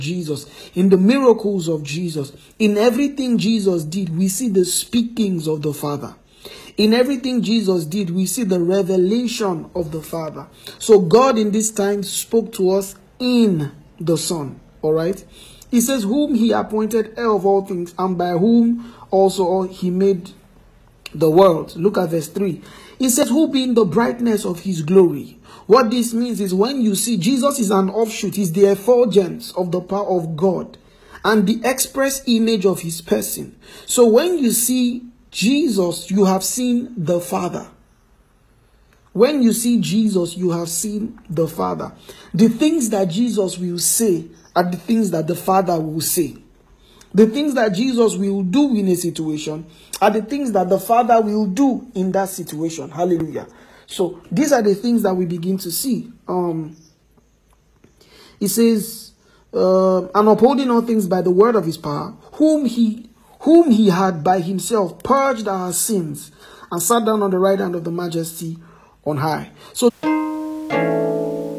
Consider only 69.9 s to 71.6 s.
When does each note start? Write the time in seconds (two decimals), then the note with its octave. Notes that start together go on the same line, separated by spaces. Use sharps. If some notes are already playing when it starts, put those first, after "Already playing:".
70.03 D#4 C5
70.70 E3 A3 C#4 D4 D5 F5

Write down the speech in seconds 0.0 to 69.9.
Jesus, in the miracles of Jesus, in everything Jesus did, we see the speakings of the Father. In everything Jesus did, we see the revelation of the Father. So God in this time spoke to us in the Son. All right. He says, Whom he appointed heir of all things, and by whom also he made the world. Look at verse 3. He says, Who being the brightness of his glory. What this means is when you see Jesus is an offshoot, he's the effulgence of the power of God and the express image of his person. So when you see Jesus, you have seen the Father. When you see Jesus, you have seen the Father. The things that Jesus will say are the things that the Father will say. The things that Jesus will do in a situation are the things that the Father will do in that situation. Hallelujah. So these are the things that we begin to see. Um, he says, uh, and upholding all things by the word of his power, whom he whom he had by himself purged our sins and sat down on the right hand of the majesty on high. So